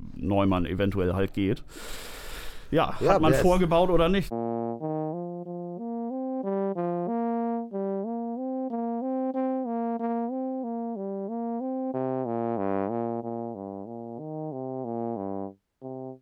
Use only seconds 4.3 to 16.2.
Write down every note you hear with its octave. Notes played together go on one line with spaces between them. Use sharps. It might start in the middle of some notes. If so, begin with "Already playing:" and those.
Already playing: A#2
D#3
F3
F3
A#3
C4
G3
F3
A#3
G3
A#3
C4
A#3
C4
C4
A#3
A#3
C4
A#3
G3
A#3
C4
C3
A#2
G2
A#2
A#2
G2
A#2
D#3
C3
A#2
G2
C3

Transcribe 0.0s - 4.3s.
Neumann eventuell halt geht. Ja, Ja, hat man vorgebaut oder nicht?